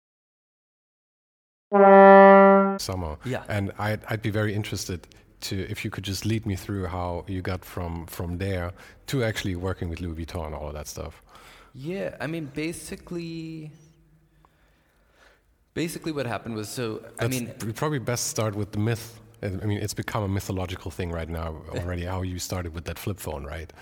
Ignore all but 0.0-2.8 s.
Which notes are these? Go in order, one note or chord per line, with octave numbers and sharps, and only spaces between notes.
G3